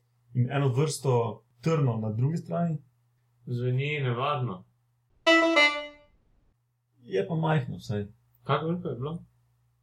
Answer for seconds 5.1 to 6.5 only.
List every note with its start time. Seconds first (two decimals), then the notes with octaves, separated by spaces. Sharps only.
5.27 E4
5.42 E4
5.56 D4